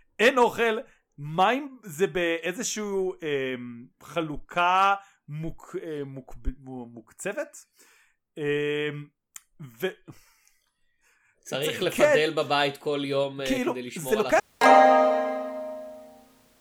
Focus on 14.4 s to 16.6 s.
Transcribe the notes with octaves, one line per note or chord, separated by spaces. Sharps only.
A#3 C4 D#5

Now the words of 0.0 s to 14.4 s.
אין אוכל מים זה באיזשהו אה, חלוקה מוק, אה, מוק, מוקצבת. אה, ו... צריך כן, לפדל כן, בבית כל יום אה, כאילו, כדי לשמור על החשמל.